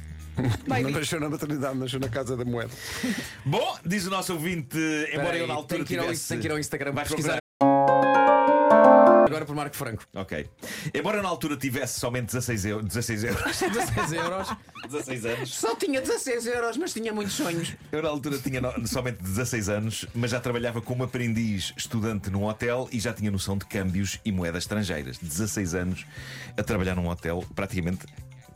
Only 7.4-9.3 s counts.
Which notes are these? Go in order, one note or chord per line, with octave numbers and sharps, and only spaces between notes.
C#3
C5
G#5
A#4
D5
D4
A3
C4
F4